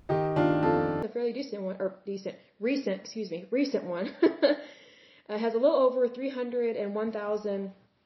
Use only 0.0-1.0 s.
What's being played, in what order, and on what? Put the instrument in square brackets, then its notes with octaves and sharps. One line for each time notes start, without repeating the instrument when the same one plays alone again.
[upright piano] D#3 D#4 G4
D#3 D4 F4
F2 F4 A4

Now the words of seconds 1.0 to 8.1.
a fairly decent one, or decent, recent, excuse me, recent one. it has a little over 301,000